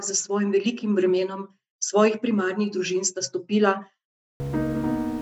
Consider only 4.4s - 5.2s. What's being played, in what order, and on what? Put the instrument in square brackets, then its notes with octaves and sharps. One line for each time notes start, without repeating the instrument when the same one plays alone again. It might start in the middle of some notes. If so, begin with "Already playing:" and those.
Already playing: [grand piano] C#2
[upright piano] A#3 [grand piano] D#4
[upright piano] A#3
[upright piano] B3 [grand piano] D#4